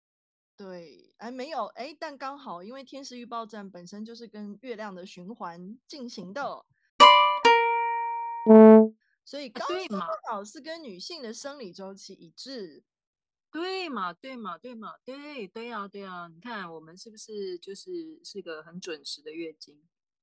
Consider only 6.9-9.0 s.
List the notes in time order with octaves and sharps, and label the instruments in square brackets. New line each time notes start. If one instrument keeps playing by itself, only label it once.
[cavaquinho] D5 B5 C6
A#4
[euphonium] A3